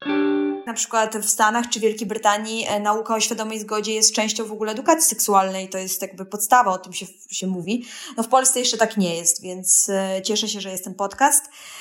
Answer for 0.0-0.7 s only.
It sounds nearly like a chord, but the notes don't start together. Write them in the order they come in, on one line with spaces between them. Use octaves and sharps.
C#5 D4 G4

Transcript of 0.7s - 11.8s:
Na przykład w Stanach czy Wielkiej Brytanii e, nauka o świadomej zgodzie jest częścią w ogóle edukacji seksualnej, to jest jakby podstawa, o tym się, się mówi. No w Polsce jeszcze tak nie jest, więc e, cieszę się, że jest ten podcast.